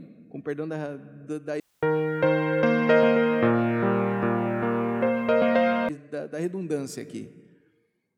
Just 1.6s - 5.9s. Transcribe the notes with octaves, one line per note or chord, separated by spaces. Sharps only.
D#3 A#4
D#3 C5
A#3 C5
A#4 D#5
A#3
A#4
A#2
G3
A#2
A#3
A#3 C5
A#4 D#5
A#3
C5 F5